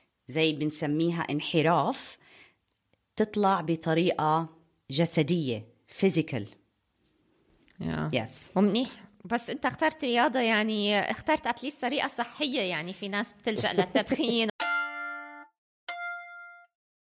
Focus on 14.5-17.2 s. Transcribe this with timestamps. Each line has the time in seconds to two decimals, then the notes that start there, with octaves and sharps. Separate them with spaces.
14.60 D4 F5
15.89 F5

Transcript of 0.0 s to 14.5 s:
زي بنسميها انحراف تطلع بطريقة جسدية physical yes ومنيح بس انت اخترت رياضة يعني اخترت at least طريقة صحية يعني في ناس بتلجأ للتدخين